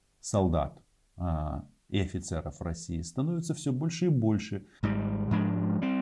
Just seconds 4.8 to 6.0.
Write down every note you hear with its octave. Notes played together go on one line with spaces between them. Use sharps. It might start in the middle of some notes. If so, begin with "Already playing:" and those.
G#1 G#2 G3
G#2 F3 G#3 D4
G3 C4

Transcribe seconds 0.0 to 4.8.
солдат а, и офицеров России становится все больше и больше,